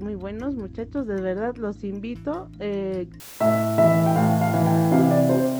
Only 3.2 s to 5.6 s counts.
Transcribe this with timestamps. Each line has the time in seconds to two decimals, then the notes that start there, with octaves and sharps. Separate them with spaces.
3.40 A2 E5
3.78 E3 E5
4.06 G5
4.16 A2 F5
4.41 F5
4.54 E3
4.66 G5
4.92 C3 F5
5.11 D5
5.29 C3 C5